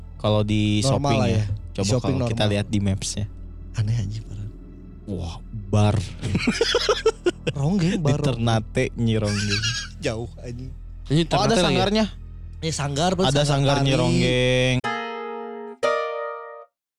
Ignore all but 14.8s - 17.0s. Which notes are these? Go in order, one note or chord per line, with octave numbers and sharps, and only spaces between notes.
A#3 G#4 A4
A#4 D5 D#5 F5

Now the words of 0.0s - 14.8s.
Kalau di Normal shopping lah ya. ya. Coba Shopping kalau kita lihat di mapsnya. Aneh aja parah. Wah, bar Ronggeng di baru Ternate Nyironggeng. jauh anjing. Ini Oh, ada ya? sanggarnya. Eh sanggar Ada sanggar tari, Nyironggeng.